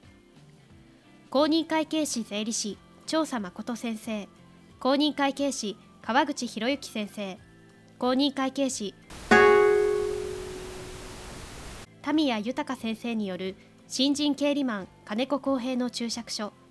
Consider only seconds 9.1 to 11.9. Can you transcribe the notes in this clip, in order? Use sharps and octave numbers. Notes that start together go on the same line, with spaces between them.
F#4 G#4 C#5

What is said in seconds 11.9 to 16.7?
田宮豊先生による新人経理マン金子公平の注釈書